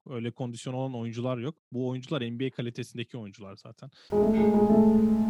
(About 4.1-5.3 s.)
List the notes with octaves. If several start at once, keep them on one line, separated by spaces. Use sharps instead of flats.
G#3
A3
G#3
G#3
A3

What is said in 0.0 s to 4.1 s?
Öyle kondisyon olan oyuncular yok. Bu oyuncular NBA kalitesindeki oyuncular zaten.